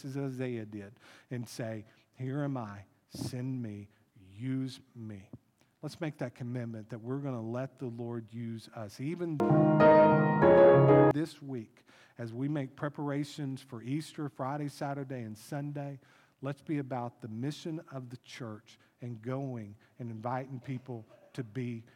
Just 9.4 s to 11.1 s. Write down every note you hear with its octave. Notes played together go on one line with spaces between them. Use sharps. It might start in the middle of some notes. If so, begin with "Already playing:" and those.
Already playing: G#2 F4 A#4
D#3
G#2 A#4 D#5
D#3
F2 G#4 C#5
G#4 C#5
C#3
D#4 G#4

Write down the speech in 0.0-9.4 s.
as Isaiah did and say, Here am I, send me, use me. Let's make that commitment that we're going to let the Lord use us. Even